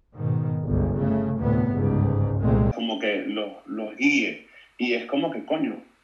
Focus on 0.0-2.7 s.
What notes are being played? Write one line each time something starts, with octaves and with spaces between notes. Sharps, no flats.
G#2 B2 D#3
G1 C#2
C#3 A3
D2 A2 C3 B3
G1 C#2 G#2
C2 A#2 D#3 G#3 A3 C4